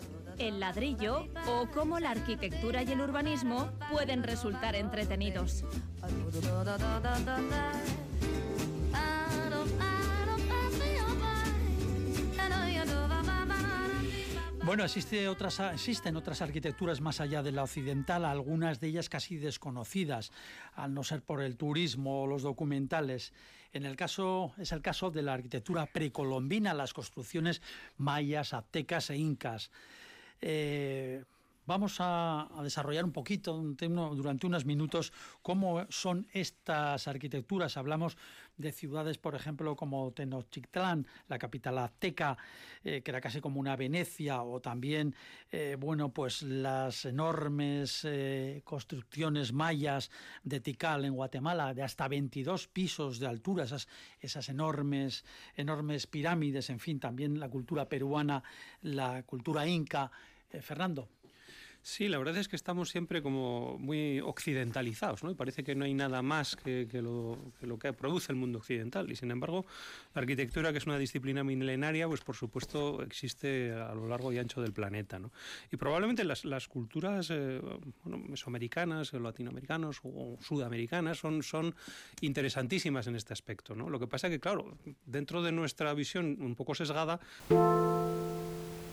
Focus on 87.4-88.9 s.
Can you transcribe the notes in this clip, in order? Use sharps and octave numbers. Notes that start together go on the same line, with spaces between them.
E3 F4 A4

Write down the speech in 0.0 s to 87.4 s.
El ladrillo o cómo la arquitectura y el urbanismo pueden resultar entretenidos. Bueno, existen otras arquitecturas más allá de la occidental, algunas de ellas casi desconocidas, al no ser por el turismo o los documentales. En el caso, es el caso de la arquitectura precolombina, las construcciones mayas, aztecas e incas. Eh, Vamos a, desarrollar un poquito durante unos minutos cómo son estas arquitecturas. Hablamos de ciudades, por ejemplo, como Tenochtitlán, la capital azteca, eh, que era casi como una Venecia, o también, eh, bueno, pues las enormes eh, construcciones mayas de Tikal en Guatemala, de hasta 22 pisos de altura, esas, esas enormes, enormes pirámides, en fin, también la cultura peruana, la cultura inca. Fernando. Sí, la verdad es que estamos siempre como muy occidentalizados, ¿no? Y parece que no hay nada más que, que, lo, que, lo, que produce el mundo occidental. Y sin embargo, la arquitectura, que es una disciplina milenaria, pues por supuesto existe a lo largo y ancho del planeta, ¿no? Y probablemente las, las culturas eh, bueno, mesoamericanas, latinoamericanas o sudamericanas son, son interesantísimas en este aspecto, ¿no? Lo que pasa es que, claro, dentro de nuestra visión un poco sesgada,